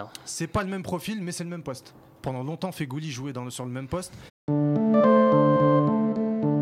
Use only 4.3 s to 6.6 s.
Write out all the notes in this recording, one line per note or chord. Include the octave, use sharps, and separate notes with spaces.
D3
A3
D5
A3 C5
D3
D3
A3
A3
D3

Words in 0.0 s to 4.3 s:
hein. c'est pas le même profil, mais c'est le même poste. Pendant longtemps, Fegouli jouait dans le- sur le même poste